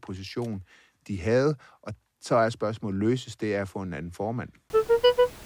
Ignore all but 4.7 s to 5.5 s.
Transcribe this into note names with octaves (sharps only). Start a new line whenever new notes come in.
A4
A#4
B4
B4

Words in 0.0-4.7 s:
position, de havde. Og så er spørgsmålet, løses det er at få en anden formand?